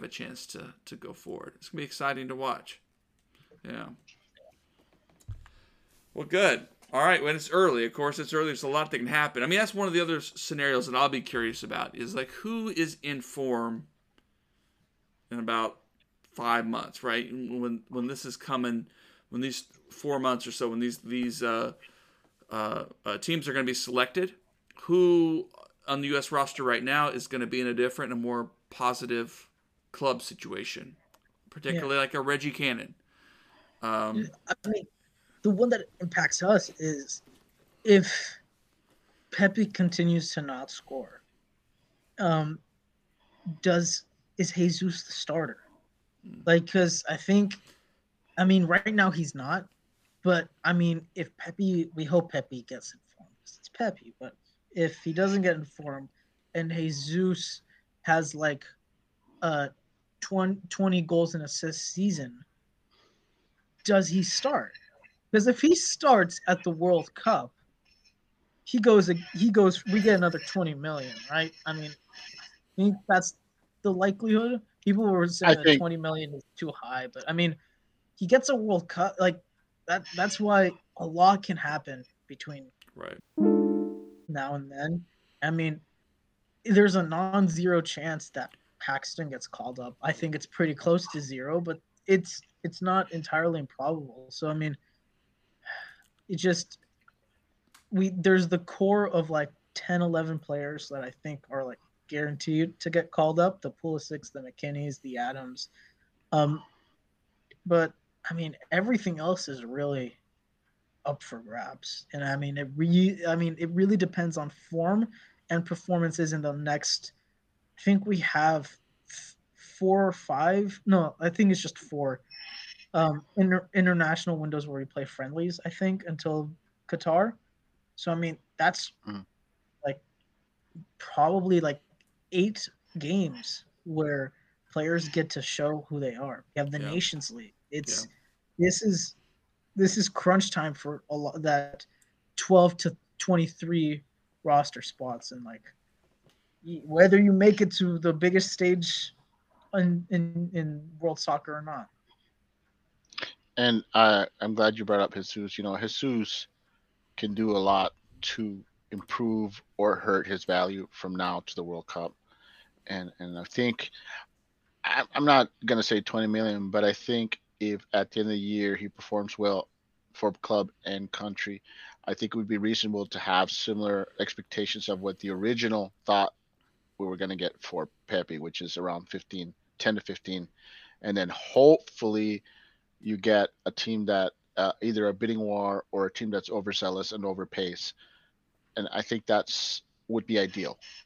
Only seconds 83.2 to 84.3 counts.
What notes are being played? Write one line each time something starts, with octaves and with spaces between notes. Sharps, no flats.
G#3 D4 D#4 F4 A4